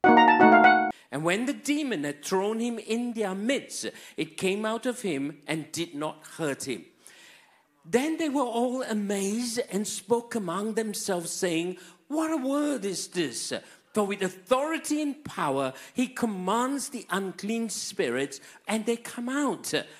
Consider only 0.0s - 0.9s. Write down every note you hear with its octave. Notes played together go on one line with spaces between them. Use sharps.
A#3 D#4 F#4 F#5
A#5
A5
A3 D#4 F#4 F#5
F5
F#5